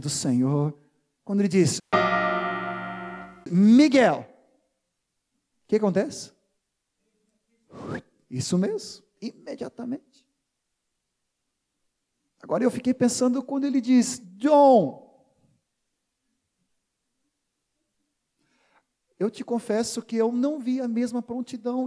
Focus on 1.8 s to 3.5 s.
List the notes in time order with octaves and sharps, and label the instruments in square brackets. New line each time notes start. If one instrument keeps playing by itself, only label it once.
[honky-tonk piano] A#1 F#3 F4 D#5 D6